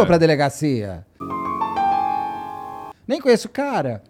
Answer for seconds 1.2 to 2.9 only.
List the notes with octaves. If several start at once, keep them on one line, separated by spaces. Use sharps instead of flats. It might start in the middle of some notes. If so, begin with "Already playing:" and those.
Already playing: F#2 C#3 E3 D6 D#6
C6
C#6
A5
G5
G#5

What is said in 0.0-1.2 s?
vou pra delegacia.